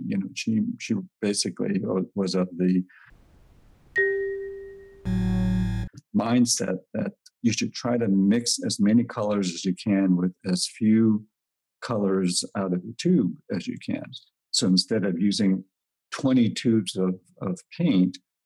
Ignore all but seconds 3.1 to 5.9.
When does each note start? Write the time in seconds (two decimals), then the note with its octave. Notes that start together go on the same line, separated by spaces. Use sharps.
3.96 G4 A#6
5.05 G#1 A2 F#3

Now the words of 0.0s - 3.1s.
You know, she she basically was of the